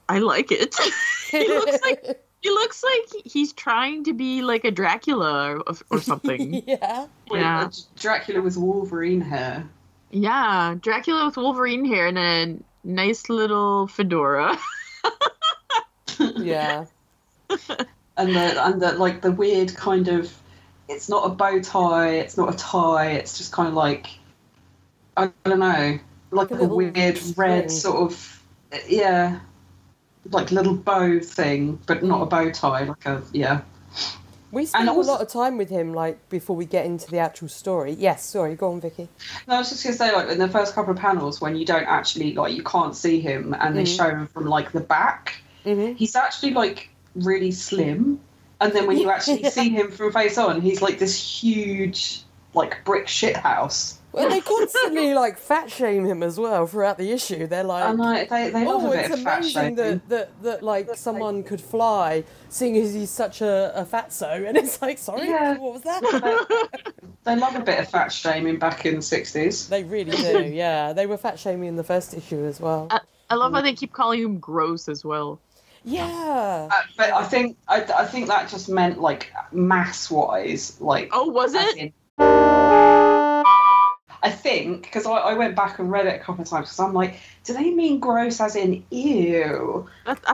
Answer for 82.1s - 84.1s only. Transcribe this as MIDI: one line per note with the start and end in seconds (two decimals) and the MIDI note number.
82.19 82.66 39
82.19 83.42 62
82.70 83.16 68
83.44 83.88 83
83.44 83.88 86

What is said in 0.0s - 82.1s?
I like it. he looks like he looks like he's trying to be like a Dracula or, or something. yeah. Yeah. Dracula with Wolverine hair. yeah, Dracula with Wolverine hair and a nice little fedora. Yeah. and the and the like the weird kind of it's not a bow tie it's not a tie it's just kind of like i don't know like, Like a a, weird string. red sort of yeah like little bow thing but not a bow tie like a yeah We spent also- a lot of time with him, like before we get into the actual story. Yes, sorry, go on, Vicky. no, i was just gonna say like in the first couple of panels when you don't actually like you can't see him and they Mhm. show him from like the back Mm-hmm. he's actually like really slim and then when you actually see him from face on he's like this huge like brick shit house Well, they constantly like fat shame him as well throughout the issue. They're like, and like they, they love "Oh, a bit it's of fat amazing shaming that, that that like someone could fly, seeing as he's such a, a fatso." And it's like, sorry, Yeah. what was that? they love a bit of fat shaming back in the 60s they really do. Yeah, they were fat shaming in the first issue as well. I, I love how they keep calling him gross as well. Yeah. Uh, but I think I, I think that just meant like mass wise, like Oh, was as it?